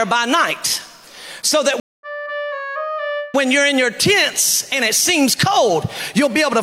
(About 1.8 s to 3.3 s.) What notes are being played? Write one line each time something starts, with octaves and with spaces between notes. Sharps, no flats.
D5
D5
C#5
D#5
D5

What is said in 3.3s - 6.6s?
when you're in your tents and it seems cold, you'll be able to